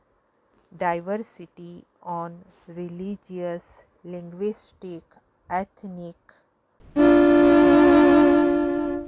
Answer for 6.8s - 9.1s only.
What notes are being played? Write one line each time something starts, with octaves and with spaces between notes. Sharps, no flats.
D4 F4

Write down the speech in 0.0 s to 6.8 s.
diversity on religious, linguistic, ethnic